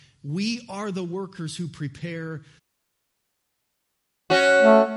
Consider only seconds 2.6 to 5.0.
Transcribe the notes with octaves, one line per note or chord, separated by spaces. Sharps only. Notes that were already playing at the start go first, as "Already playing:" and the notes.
C#4 F#4
A3